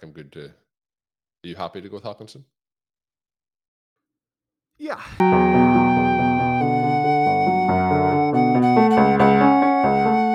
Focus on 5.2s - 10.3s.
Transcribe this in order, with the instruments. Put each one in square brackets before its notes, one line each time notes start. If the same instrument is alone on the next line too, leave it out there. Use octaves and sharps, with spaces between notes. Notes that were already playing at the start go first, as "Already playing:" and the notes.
Already playing: [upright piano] F#3 [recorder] G5
[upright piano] E2
B2
F#3
E2
B2
B2
[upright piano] D3 [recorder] F#5
[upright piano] D3
D3
G1
F#3
F#2
D3
D3
[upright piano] B2 [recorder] F#5
[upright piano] B2
[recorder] F#5
[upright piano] A3
[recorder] F#5
[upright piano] C#2
[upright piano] C#2 [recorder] F#5
[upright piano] C#4
C#4
C#2
A3